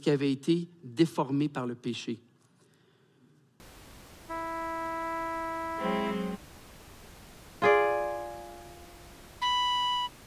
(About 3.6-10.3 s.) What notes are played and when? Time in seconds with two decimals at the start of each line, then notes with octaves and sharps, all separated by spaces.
4.29 E4
5.80 F#3 G#3 C4
7.62 F4 G#4 D5
9.42 B5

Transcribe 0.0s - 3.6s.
qui avait été déformé par le péché.